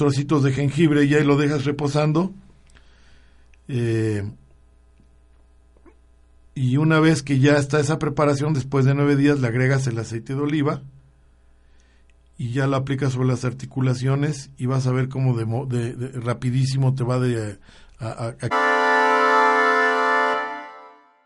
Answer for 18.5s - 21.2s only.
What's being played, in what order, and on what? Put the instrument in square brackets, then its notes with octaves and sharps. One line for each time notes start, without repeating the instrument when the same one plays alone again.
[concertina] C4 D4 A4 D5 F5 B5